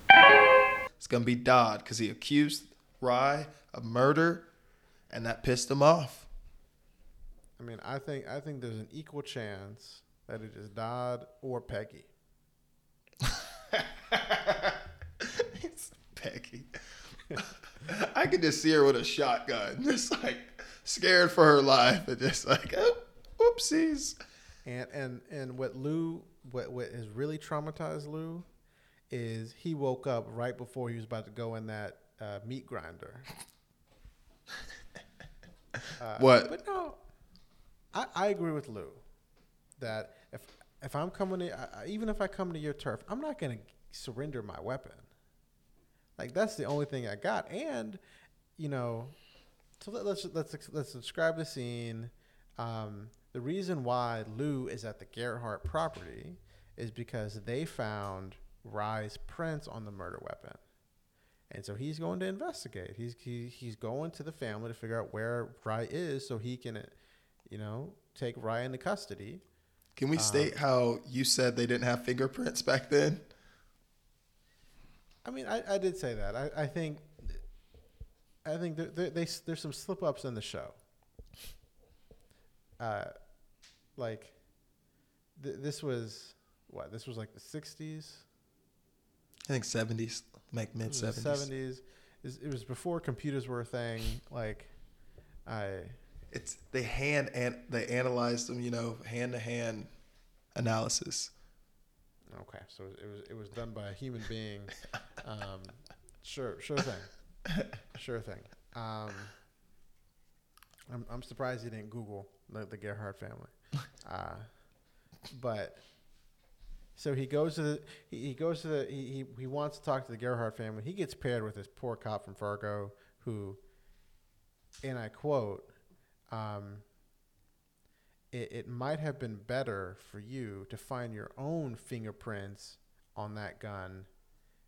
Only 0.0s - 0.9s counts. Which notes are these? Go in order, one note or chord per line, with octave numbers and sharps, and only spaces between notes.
G5
E4
C#5
G#4
C5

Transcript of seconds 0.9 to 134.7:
It's gonna be Dodd because he accused Rye of murder, and that pissed him off. I mean, I think I think there's an equal chance that it is Dodd or Peggy. It's Peggy. I could just see her with a shotgun, just like scared for her life, and just like, oh, whoopsies. And and and what Lou what what has really traumatized Lou is he woke up right before he was about to go in that uh, meat grinder. Uh, What? But no, I, I agree with Lou that if if I'm coming to even if I come to your turf, I'm not going to surrender my weapon. Like that's the only thing I got, and you know, so let, let's let's let's describe the scene. Um, the reason why Lou is at the Gerhardt property is because they found Rye's prints on the murder weapon. And so he's going to investigate. He's he, he's going to the family to figure out where Rye is, so he can, you know, take Rye into custody. Can we state how you said they didn't have fingerprints back then? I mean, I, I did say that. I, I think, I think there, there, they, there's some slip ups in the show. Uh, like, th- this was what? This was like the '60s, I think seventies, like mid seventies. '70s. It was before computers were a thing. Like, I. It's they hand and they analyzed them, you know, hand to hand analysis. Okay, so it was it was done by a human being. Um, sure, sure thing, sure thing. Um, I'm, I'm surprised he didn't Google the, the Gerhardt family. Uh, but so he goes to the he, he goes to the he, he he wants to talk to the Gerhardt family. He gets paired with this poor cop from Fargo who, and I quote, um, it, it might have been better for you to find your own fingerprints on that gun